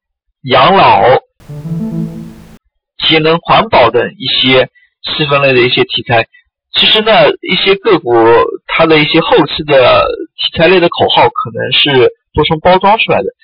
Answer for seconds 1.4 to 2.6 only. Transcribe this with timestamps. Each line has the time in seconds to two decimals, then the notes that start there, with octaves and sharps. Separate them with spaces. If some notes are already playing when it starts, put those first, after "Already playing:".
1.49 D3
1.64 E3
1.80 A3
1.92 E3